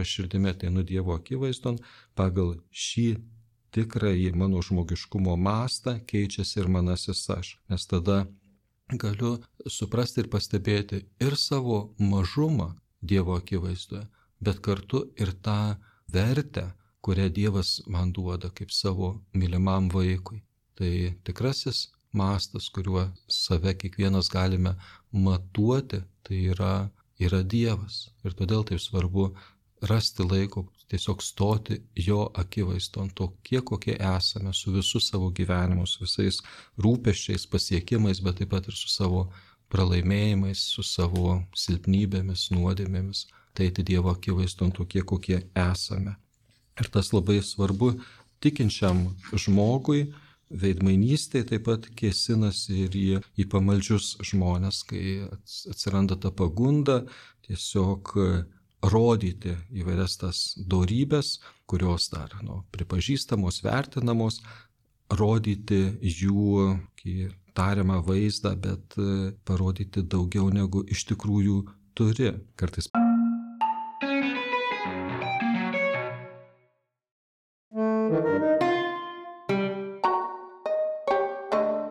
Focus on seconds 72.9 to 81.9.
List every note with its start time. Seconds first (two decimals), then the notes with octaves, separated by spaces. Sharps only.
72.95 A#3
73.61 A5
74.02 C#4
74.22 B3
74.36 B4
74.53 B4
74.72 G#4
74.85 F#2
75.10 B1
75.22 G5
75.42 A#3
75.55 F#3
75.74 C#5
75.94 B2
77.74 A3
78.08 D#3 E3
78.24 G2 A#4
78.39 D#4
78.61 F4
79.49 G3
80.04 F#4 A#5
80.66 D#5
81.07 G4 C#5
81.52 D3 A3 D#5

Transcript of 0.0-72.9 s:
širdimi ateinu Dievo akivaizdon, pagal šį tikrąjį mano žmogiškumo mastą, keičiasi ir manasis aš. Nes tada galiu suprasti ir pastebėti ir savo mažumą Dievo akivaizdoje, bet kartu ir tą vertę, kurią Dievas man duoda kaip savo mylimam vaikui. Tai tikrasis mastas, kuriuo save kiekvienas galime matuoti, tai yra, yra Dievas. Ir todėl taip svarbu rasti laiko tiesiog stoti jo akivaizdon tokie, kokie esame, su visų savo gyvenimu, su visais rūpeščiais, pasiekimais, bet taip pat ir su savo pralaimėjimais, su savo silpnybėmis, nuodėmėmis, tai tai Dievo akivaizdon tokie, kokie esame. Ir tas labai svarbu tikinčiam žmogui, veidmainystė taip pat kėsinasi ir į, į pamaldžius žmonės, kai atsiranda ta pagunda tiesiog rodyti įvairias tas darybės, kurios dar nu, pripažįstamos, vertinamos, rodyti jų tariamą vaizdą, bet e, parodyti daugiau negu iš tikrųjų turi. Kartais